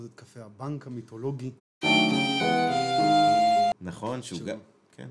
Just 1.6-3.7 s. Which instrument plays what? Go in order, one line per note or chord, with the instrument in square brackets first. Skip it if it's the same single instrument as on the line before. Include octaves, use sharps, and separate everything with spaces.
[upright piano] D#3 F#3 A3 D4 [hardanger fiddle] G5
[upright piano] C#3 [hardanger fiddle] G5
[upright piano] E3 G#3 B3 [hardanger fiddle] F#5
[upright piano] C3 [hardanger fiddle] F5
[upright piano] D#3 G#3
A2
G#3